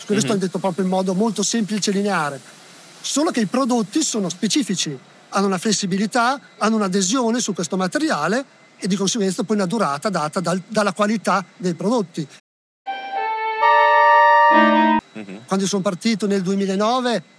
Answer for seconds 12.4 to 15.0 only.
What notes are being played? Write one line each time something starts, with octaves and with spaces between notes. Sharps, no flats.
G5
A4
D5 A#5
A3 D#4 E4